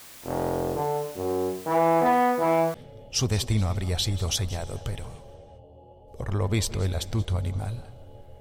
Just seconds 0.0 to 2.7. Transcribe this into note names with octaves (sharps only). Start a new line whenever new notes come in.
F1
D3
F#2
E3
B3
E3